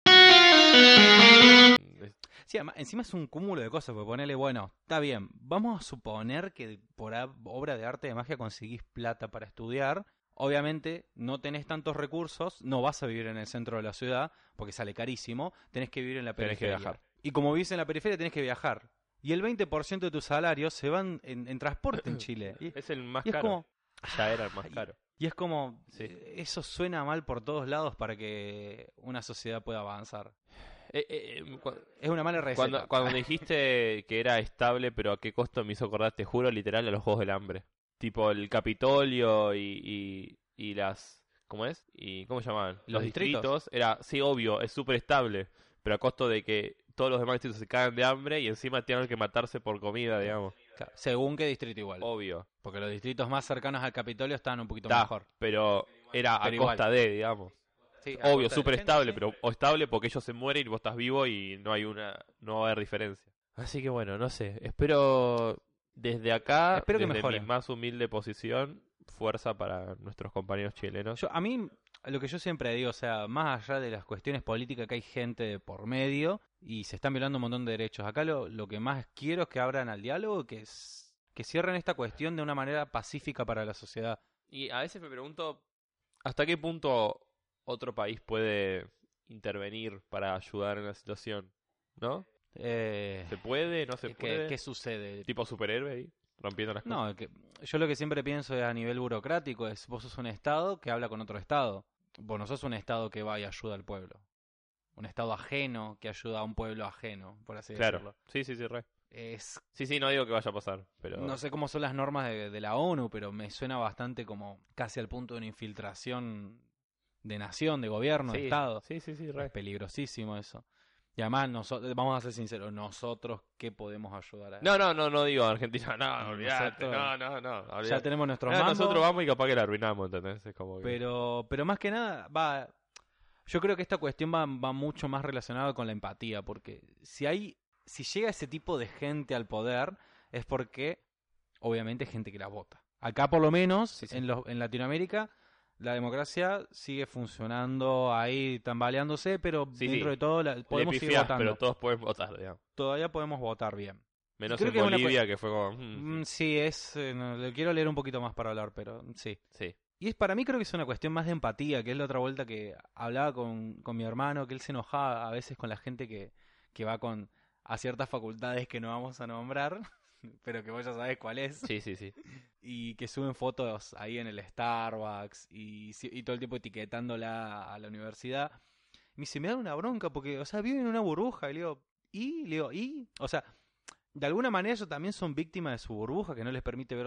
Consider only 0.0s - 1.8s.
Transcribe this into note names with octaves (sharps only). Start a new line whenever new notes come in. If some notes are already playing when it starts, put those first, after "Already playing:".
F#4
F4
D#4
B3
G#3
A#3
B3